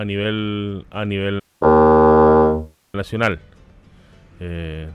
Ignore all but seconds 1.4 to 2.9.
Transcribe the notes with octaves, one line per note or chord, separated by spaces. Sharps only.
D#2